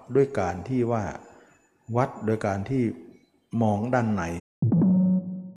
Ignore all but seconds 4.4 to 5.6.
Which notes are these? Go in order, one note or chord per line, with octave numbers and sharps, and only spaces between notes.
A2
E3
F#3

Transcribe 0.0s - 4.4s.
ด้วยการที่ว่าวัดโดยการที่มองด้านใน